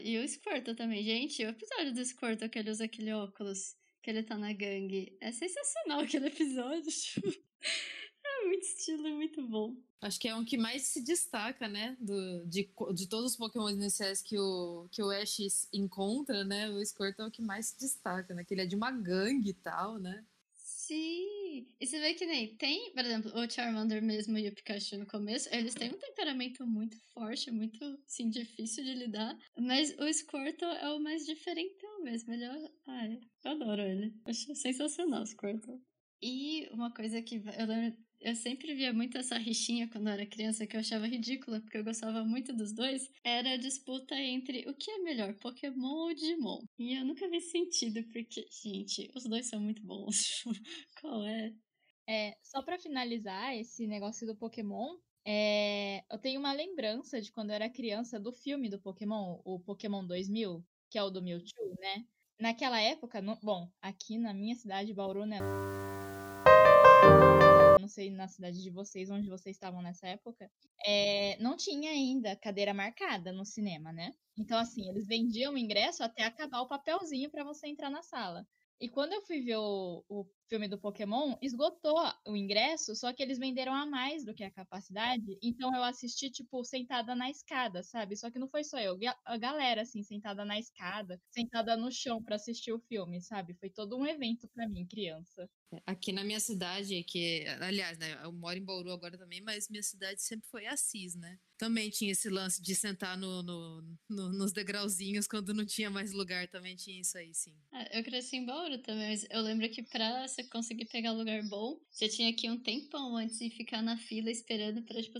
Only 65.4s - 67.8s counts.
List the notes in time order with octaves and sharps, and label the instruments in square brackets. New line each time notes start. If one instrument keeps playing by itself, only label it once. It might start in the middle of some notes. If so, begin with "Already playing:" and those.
Already playing: [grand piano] G2 G3
C5 D#5
D5
C5
F2 D#3 G3 D5
C5
D5
D5